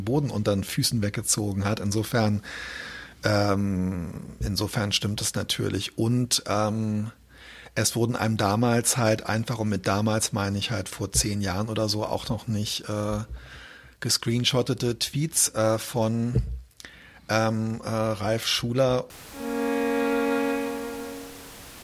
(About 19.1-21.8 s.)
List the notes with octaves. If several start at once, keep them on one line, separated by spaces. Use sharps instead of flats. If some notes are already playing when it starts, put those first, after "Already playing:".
A#3 C#4